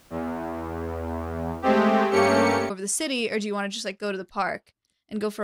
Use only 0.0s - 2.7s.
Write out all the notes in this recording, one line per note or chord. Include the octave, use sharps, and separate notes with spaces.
E2
G#3 A3 C4 G4
G2 A3 A#3 C#4 G4 C#7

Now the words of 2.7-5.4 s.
over the city, or do you want to just like go to the park and go for